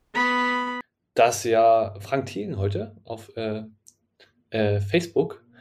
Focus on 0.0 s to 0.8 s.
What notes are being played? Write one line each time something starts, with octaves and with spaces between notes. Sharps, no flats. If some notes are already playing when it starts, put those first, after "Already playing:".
B3 B5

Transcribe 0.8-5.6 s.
dass ja Frank Thielen heute auf äh, äh, Facebook